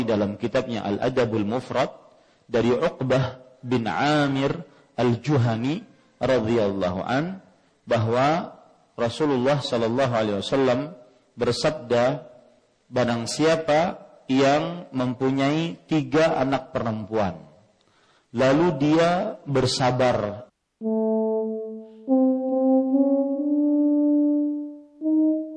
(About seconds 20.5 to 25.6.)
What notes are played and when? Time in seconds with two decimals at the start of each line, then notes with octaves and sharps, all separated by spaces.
20.84 A3
22.09 C4
22.51 C4
22.92 C#4
23.35 D4
25.03 D#4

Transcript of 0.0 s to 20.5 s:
dalam kitabnya Al-Adabul Mufrad dari Uqbah bin Amir Al-Juhani radhiyallahu an bahwa Rasulullah sallallahu alaihi wasallam bersabda barang siapa yang mempunyai tiga anak perempuan lalu dia bersabar